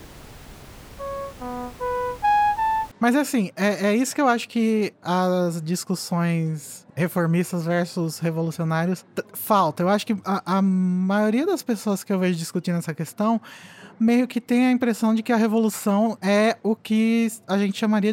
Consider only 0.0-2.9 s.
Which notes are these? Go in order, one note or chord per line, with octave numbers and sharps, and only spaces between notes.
C#5
B3
B4
G#5
A5